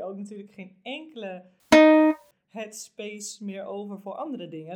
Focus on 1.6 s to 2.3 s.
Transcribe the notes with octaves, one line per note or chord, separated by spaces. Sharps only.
D#4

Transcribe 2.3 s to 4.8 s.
headspace meer over voor andere dingen.